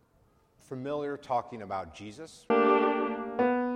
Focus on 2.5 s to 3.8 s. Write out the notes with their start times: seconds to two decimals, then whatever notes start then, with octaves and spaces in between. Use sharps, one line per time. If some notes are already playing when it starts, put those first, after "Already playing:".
Already playing: A3 A#3 D4 G4
3.39 B3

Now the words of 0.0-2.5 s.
familiar talking about Jesus.